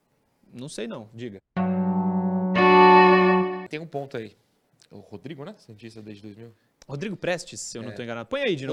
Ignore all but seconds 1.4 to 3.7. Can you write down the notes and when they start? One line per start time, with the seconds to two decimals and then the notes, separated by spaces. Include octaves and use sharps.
1.57 G2 F#3
2.55 F2 D4 F#4 D5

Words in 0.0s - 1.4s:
Não sei não, diga.